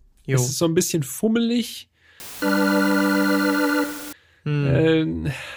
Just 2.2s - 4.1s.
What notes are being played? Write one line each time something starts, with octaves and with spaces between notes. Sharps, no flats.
G3 D4 B4 F6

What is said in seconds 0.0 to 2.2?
Jo. Es ist so ein bisschen fummelig.